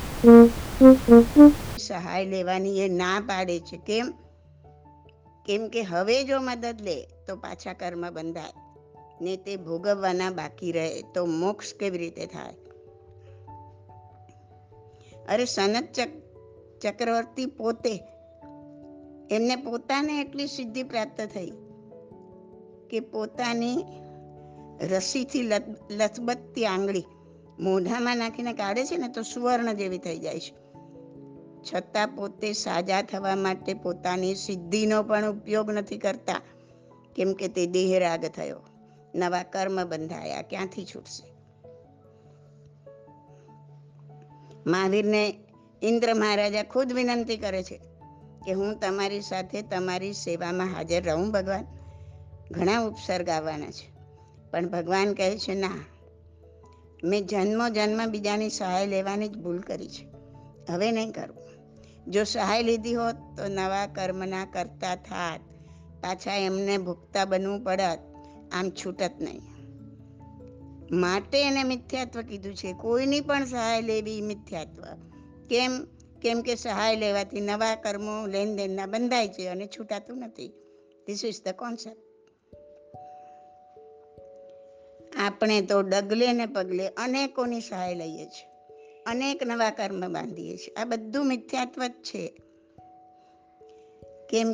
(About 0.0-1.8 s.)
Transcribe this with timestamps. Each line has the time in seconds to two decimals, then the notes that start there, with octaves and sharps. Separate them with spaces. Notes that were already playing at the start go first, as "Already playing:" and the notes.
0.25 A#3
0.81 C4
1.09 A#3
1.37 D4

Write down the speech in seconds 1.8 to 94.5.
સહાય લેવાની એ ના પાડે છે. કેમ? કેમ કે હવે જો મદદ લે, તો પાછા કર્મ બંધાય. ને તે ભોગવવાના બાકી રહે, તો મોક્ષ કેવી રીતે થાય? અરે સનત ચક્રવર્તી પોતે, એમને પોતાને એટલી સિદ્ધિ પ્રાપ્ત થઈ કે પોતાની રસીથી લથબત્તી આંગળી મોઢામાં નાખીને કાઢે છે ને તો સુવર્ણ જેવી થઈ જાય છે. છતાં પોતે સાજા થવા માટે પોતાની સિદ્ધિનો પણ ઉપયોગ નથી કરતા. કેમ કે તે દેહરાગ થયો. નવા કર્મ બંધાયા. ક્યાંથી છૂટશે? મહાવીરને ઇન્દ્ર મહારાજા ખુદ વિનંતી કરે છે કે હું તમારી સાથે તમારી સેવામાં હાજર રહું ભગવાન. ઘણા ઉપસર્ગ આવવાના છે. પણ ભગવાન કહે છે, ના મેં જન્મો જન્મ બીજાની સહાય લેવાની જ ભૂલ કરી છે. હવે નહીં કરું. જો સહાય લીધી હોત તો નવા કર્મના કરતા થાત. પાછા એમને ભૂખતા બનવું પડત. આમ છૂટત નહીં. માટે એને મિથ્યાત્વ કીધું છે. કોઈની પણ સહાય લેવી મિથ્યાત્વ. કેમ? કેમ કે સહાય લેવાથી નવા કર્મો લેનદેનના બંધાય છે અને છૂટાતું નથી. ધીસ ઇઝ ધ કોન્સેપ્ટ આપણે તો ડગલે ને પગલે અનેકોની સહાય લઈએ છીએ. અનેક નવા કર્મ બાંધીએ છીએ. આ બધું મિથ્યાત્વ જ છે. કેમ